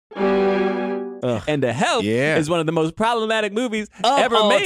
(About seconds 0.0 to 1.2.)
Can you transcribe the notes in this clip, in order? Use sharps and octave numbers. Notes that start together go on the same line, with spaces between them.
G3 B3 F#4 G4 G#5